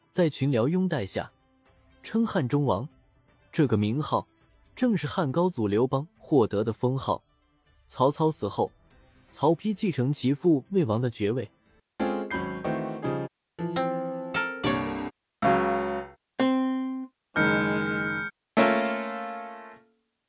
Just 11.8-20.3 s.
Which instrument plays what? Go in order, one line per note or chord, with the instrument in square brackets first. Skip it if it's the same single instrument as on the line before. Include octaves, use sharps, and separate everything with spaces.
[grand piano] G#3 C4 C#4 F4 G#4 A4
G#1 F#3 C#4 B5 G6 C7
D#3 E3 A3 C4 F#4
C#3 F3 G3 D#4 G#4
[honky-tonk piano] E3 F3
[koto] C4
A4 A#4
[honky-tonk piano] C2 G2 A#3 [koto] C#5 D5
[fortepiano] C#2 C#3 F#3
[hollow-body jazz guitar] C4
[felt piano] F#1 D#3 [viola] G#3 [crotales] F6 G6 C#7
[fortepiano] A3 A#3 C#4 F4 A4